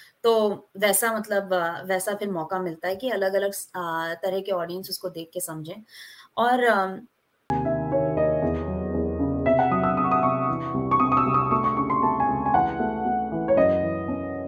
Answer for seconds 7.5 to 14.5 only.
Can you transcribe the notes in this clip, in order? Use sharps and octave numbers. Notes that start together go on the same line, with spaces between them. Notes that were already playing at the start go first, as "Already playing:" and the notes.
Already playing: D#2 C3 G#5
D#3 E5
D#3 C#5
D#2 D#5
E2
F#3
E2
C#3
C3 E5
F#5
F#3 D#6
E6
C3 D#6
C#6
D#6
C3 C#6
E3
C2
C#6
C3 D#6
D#6
E6
C2
D#6
A3 C#6
C#6
C#3 C#6
C6
A3 A5
G#5
C#2
G#5
E3 F#5
A3
A3
E3
C#5
F#2 D#5
E3
C#4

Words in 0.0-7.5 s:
तो वैसा मतलब वैसा फिर मौका मिलता है कि अलग अलग तरह के ऑडियंस उसको देख के समझें। और